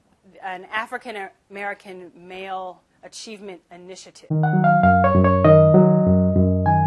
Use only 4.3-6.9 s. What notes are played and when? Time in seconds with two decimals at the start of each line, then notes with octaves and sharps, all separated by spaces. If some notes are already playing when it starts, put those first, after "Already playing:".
Already playing: D#3
4.43 F#5
4.53 F#3
4.64 F5
4.83 F#2 F5
5.04 C#5
5.14 F#2
5.24 C#5
5.45 D#3 D#5
5.74 F#3
6.06 F#2
6.36 F#2
6.66 D#3 G#5